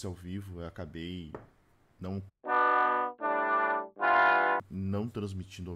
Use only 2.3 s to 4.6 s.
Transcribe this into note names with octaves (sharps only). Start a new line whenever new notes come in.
B2 B3 D4
A2 G3 D4
G2 E3 B3 F4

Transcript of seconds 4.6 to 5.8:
não transmitindo ao